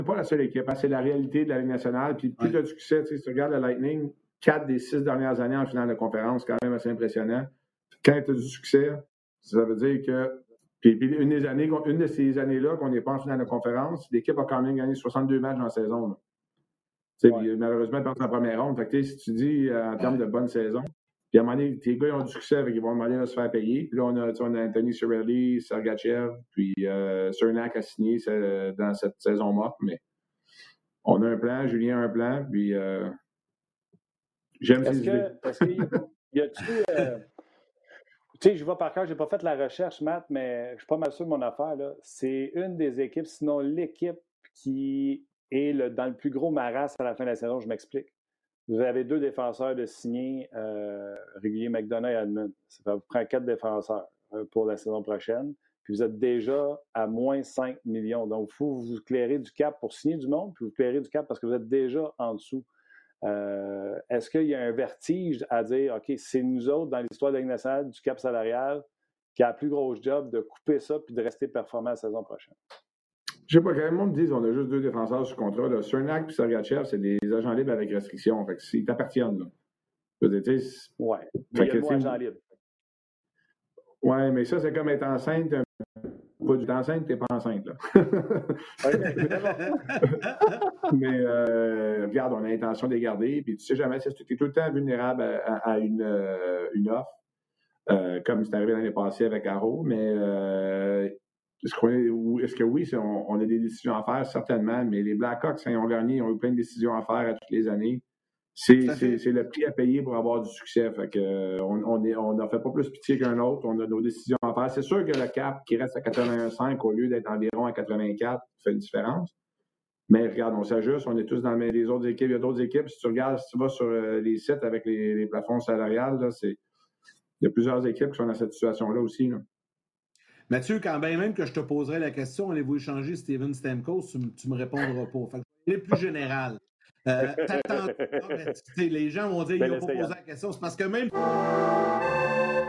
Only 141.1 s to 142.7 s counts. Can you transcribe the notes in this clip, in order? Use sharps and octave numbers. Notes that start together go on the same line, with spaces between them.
A#2 E3 A3 G4
D2 C5 A5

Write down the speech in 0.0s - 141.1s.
pas la seule équipe. Hein. C'est la réalité de la Ligue nationale. Puis plus tu as du succès, si tu regardes le Lightning, quatre des six dernières années en finale de conférence, quand même assez impressionnant. Quand tu as du succès, ça veut dire que. Puis, une des années, une de ces années-là qu'on n'est pas en finale de conférence, l'équipe a quand même gagné 62 matchs la saison. Ouais. Malheureusement, elle en première ronde. Fait que, si tu dis euh, en termes de bonne saison, puis à un moment donné, tes gars ils ont du succès, avec ils vont demander de se faire payer. Puis là, on a, on a Anthony Cirelli, Sergachev, puis euh, Cernak a signé dans cette saison morte. Mais on a un plan, Julien a un plan, puis euh, j'aime ces idées. Est-ce qu'il y a-tu. Euh, Tu sais, je vois par cœur, je n'ai pas fait la recherche, Matt, mais je suis pas mal sûr de mon affaire. C'est une des équipes, sinon l'équipe qui est le, dans le plus gros maras à la fin de la saison. Je m'explique. Vous avez deux défenseurs de signer euh, régulier McDonough et Edmund. Ça vous prend quatre défenseurs euh, pour la saison prochaine. Puis vous êtes déjà à moins 5 millions. Donc, il faut vous clairer du cap pour signer du monde, puis vous clairer du cap parce que vous êtes déjà en dessous. Euh, est-ce qu'il y a un vertige à dire, OK, c'est nous autres dans l'histoire de la nationale du cap salarial qui a la plus grosse job de couper ça puis de rester performant la saison prochaine? Je sais pas, quand le dit qu'on a juste deux défenseurs sur contrat, là, Cernak et Sergachev, c'est des agents libres avec restriction. Fait que s'ils t'appartiennent, là. Je veux dire, ouais. Agent libre. Ouais, mais ça, c'est comme être enceinte. Pas du temps enceinte, t'es pas enceinte, là. mais euh, regarde, on a l'intention de les garder, puis tu sais jamais, tu es tout le temps vulnérable à, une, euh, une offre, euh, comme c'est arrivé l'année passée avec Arrow, mais euh, est-ce que oui, on, a des décisions à faire, certainement, mais les Blackhawks, quand ils ont gagné, ils ont eu plein de décisions à faire à toutes les années. C'est le prix à payer pour avoir du succès. Fait que, on n'a on fait pas plus pitié qu'un autre. On a nos décisions à faire. C'est sûr que le cap qui reste à 81,5 au lieu d'être environ à 84 fait une différence. Mais regarde, on s'ajuste. On est tous dans les autres équipes. Il y a d'autres équipes. Si tu regardes, si tu vas sur euh, les sites avec les, plafonds salariales, il y a plusieurs équipes qui sont dans cette situation-là aussi. Mathieu, quand même que je te poserai la question, allez-vous échanger Steven Stamkos, tu, me répondras pas. Fait que, plus général. Euh, les gens vont dire qu'ils n'ont pas posé la question. C'est parce que même